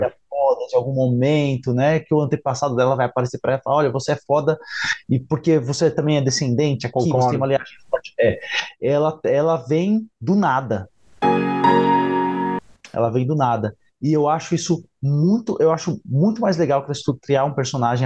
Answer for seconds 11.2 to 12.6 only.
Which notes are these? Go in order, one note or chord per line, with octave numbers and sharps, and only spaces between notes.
C#3 F#3 A#3 G#5
C#3 F#3 A#3 A#5